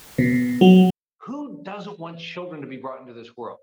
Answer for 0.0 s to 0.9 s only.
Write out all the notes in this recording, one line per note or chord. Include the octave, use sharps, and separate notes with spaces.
B2
F#3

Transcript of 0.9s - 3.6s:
who doesn't want children to be brought into this world?